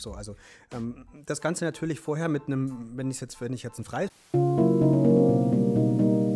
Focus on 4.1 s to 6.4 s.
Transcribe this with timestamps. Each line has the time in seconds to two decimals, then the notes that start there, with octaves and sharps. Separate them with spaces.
4.34 C#3 F4
4.58 F#3 A#3 E4
4.81 C#3 D#4
4.93 C#4
5.05 A#3
5.10 F#3
5.16 C4
5.29 B2
5.52 G3 A#3
5.76 B2 D#4
5.99 G3 A#3 D#4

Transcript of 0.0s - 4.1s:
So, also ähm, das Ganze natürlich vorher mit einem, wenn ich jetzt, wenn ich jetzt ein freies